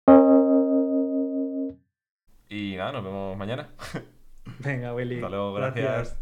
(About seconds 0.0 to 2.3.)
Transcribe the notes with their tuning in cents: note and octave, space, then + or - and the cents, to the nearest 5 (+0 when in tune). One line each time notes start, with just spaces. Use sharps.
C#4 -40 A#4 +0 D#5 +0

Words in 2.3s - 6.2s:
Y nada, nos vemos mañana. Venga, Willy. Hasta luego, gracias.